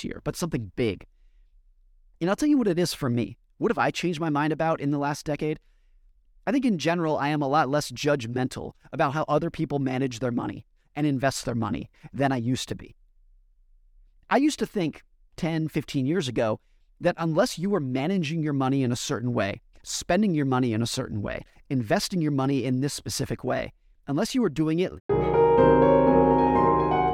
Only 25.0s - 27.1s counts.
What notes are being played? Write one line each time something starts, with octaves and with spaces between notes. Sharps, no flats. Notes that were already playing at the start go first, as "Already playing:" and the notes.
C2 C3 D#3 F#3 G#4
A#4
C2 C3 D#3 F#3 C5
C#5
C2 C3 D#3 F#3 G#5
A#5
G#5
A#5
C2 C3 D#3 F#3 C6
C6
G#5
F#5